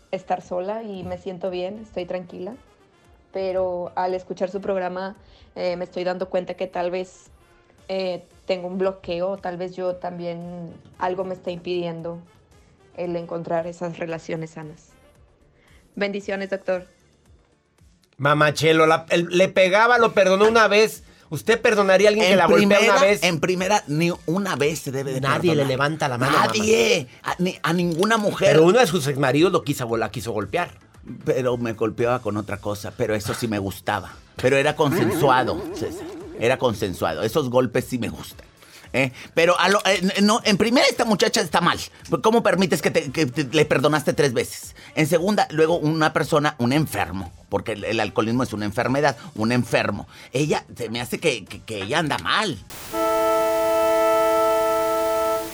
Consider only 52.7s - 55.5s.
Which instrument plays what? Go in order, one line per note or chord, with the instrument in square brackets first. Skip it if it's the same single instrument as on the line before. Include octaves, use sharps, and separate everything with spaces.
[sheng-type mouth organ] E4 A4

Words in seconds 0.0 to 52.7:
estar sola y me siento bien, estoy tranquila. Pero al escuchar su programa eh, me estoy dando cuenta que tal vez eh, tengo un bloqueo, tal vez yo también algo me está impidiendo el encontrar esas relaciones sanas. Bendiciones, doctor. Mamachelo, la- le pegaba, lo perdonó una vez. ¿Usted perdonaría a alguien que la golpea primera, una vez? en primera, ni una vez se debe de Nadie le levanta la mano. Nadie. A, ni- a ninguna mujer. Pero uno de sus exmaridos lo quiso, la quiso golpear. Pero me golpeaba con otra cosa, pero eso sí me gustaba. Pero era consensuado, César. Era consensuado. Esos golpes sí me gustan. ¿Eh? Pero a lo- eh, no, en primera esta muchacha está mal. ¿Cómo permites que, te- que te- le perdonaste tres veces? En segunda, luego una persona, un enfermo, porque el, el alcoholismo es una enfermedad, un enfermo. Ella, se me hace que, que- que ella anda mal.